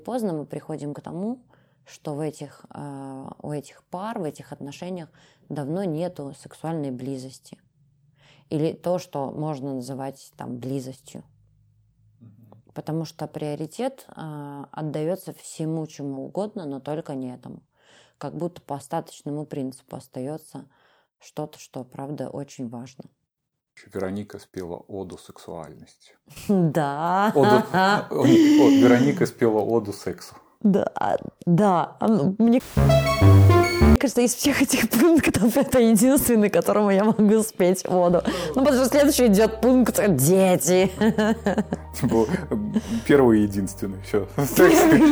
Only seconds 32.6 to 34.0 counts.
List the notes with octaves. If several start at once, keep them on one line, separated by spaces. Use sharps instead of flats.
C#2
E5
C#6
G2
F4
C#7
D2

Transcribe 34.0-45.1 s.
кажется, из всех этих пунктов это единственный, которому я могу спеть воду. Ну, потому что следующий идет пункт «Дети». Типа, Первый и единственный. Все. Первый